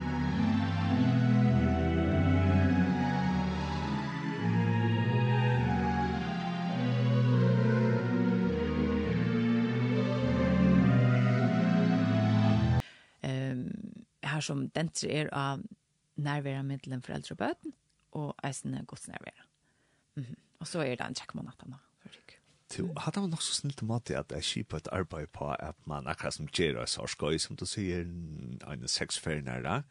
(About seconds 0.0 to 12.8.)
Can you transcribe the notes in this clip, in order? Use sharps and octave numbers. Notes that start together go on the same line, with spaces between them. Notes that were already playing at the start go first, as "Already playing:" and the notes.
Already playing: D#2 D3 F#3 B3 G#5 A#5
G2 E3 A3 C4 G5 A5
F5 G5
B2 G#3 B3 E5 F#5
E5 F#5
E2 C3 E3 G3
F#2 D3 G3 C4
F#5 G#5
F2 C#3 F#3 B3
G#5 A#5
D#2 D3 F#3
A5 B5
C#3 E3 G#3
A5 B5
A2 F3 A#3 G#5 A#5
G#5 A#5
B2 G#3 B3
G5 A5
D#2 C#3 F#3 A#3 F#5 G#5
C3 F3 G#3 F5 G5
B2 G#3 B3 B4 C#5
B2 F#3 A3 A#4 C5
A4 B4
A#2 F#3 B3 A#4
D#2 D#3 G#3 B3
A#2 F3 A#3 A4
B2 G3 B3
C5 D5
D#2 C#3 F#3 A3 C4
B2 G3 B3 D#5 F5
E5 F#5
A#2 F3 G#3 C4
E5 F#5
A2 E3 G#3 B3
G5 A5
E2 B2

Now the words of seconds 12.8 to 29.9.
Ehm um, här som den är av närvara medlem för äldre böten och är sina gods närvara. Mm. Och så är det en checkmånad då för dig. Så hadde nok så snilt om at jeg kjipet et arbeid på at man akkurat som gjør oss har skoj, som du sier, en seksferdene da.